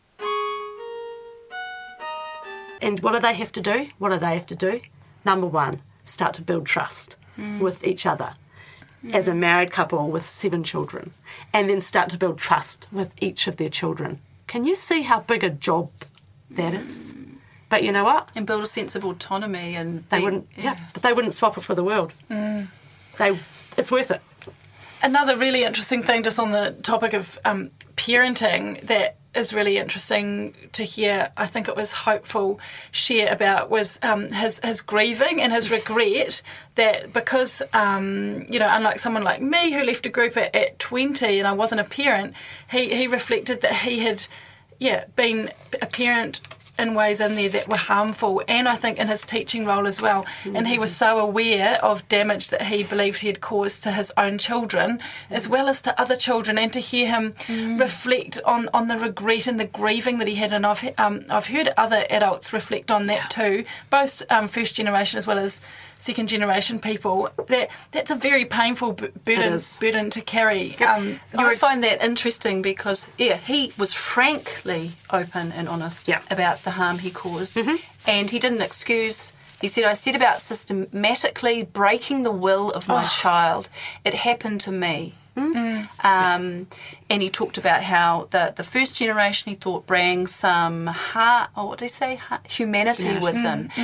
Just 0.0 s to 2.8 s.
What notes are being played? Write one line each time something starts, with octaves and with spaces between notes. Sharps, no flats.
G#4 C#6
A#4
F#5
D#5 A#5
G4 A5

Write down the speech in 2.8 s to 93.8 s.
And what do they have to do? What do they have to do? Number one, start to build trust mm. with each other as a mm. married couple with seven children, and then start to build trust with each of their children. Can you see how big a job that is? But you know what? and build a sense of autonomy and They being- wouldn't. Yeah, but they wouldn't swap it for the world. They, it's worth it. Another really interesting thing, just on the topic of um, parenting, that is really interesting to hear. I think it was hopeful share about was um, his his grieving and his regret that because um, you know, unlike someone like me who left a group at, at twenty and I wasn't a parent, he he reflected that he had yeah been a parent in ways in there that were harmful, and I think in his teaching role as well. And he was so aware of damage that he believed he had caused to his own children, as well as to other children, and to hear him reflect on, on the regret and the grieving that he had. And I've um, I've heard other adults reflect on that too, both um, first generation as well as second generation people. That that's a very painful b- burden burden to carry. Um, I find that interesting because yeah, he was frankly open and honest Yeah. about the harm he caused, and he didn't excuse. He said, "I said about systematically breaking the will of my child. It happened to me." Um, and he talked about how the, the first generation he thought bring some heart, oh, what did he say, Ha- humanity, with them.